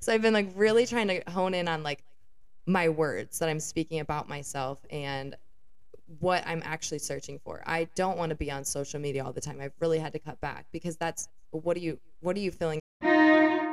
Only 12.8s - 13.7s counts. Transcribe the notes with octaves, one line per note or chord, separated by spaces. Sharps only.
D#4 F4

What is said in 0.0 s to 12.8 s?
So I've been like really trying to hone in on like my words that I'm speaking about myself and what I'm actually searching for. I don't want to be on social media all the time. I've really had to cut back because that's what are you what are you feeling